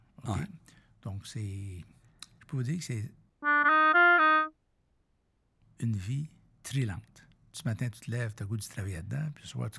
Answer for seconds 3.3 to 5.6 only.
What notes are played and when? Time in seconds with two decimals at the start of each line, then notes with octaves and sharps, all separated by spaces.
3.45 D4
3.64 D4
3.69 D#4
3.94 F4
4.18 D#4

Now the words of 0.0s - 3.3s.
Ouais. Donc, c'est. Je peux vous dire que c'est